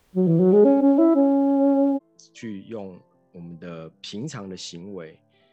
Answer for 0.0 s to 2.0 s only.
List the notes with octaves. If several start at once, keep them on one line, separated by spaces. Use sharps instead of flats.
F#3
E3
F#3
G#3
C#4
C#4
E4
C#4